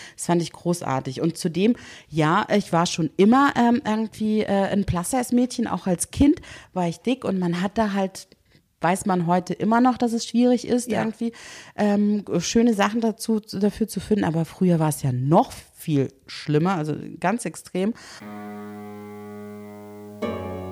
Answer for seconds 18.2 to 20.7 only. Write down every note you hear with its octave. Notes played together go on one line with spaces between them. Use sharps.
G#2
F#2 C#5 D5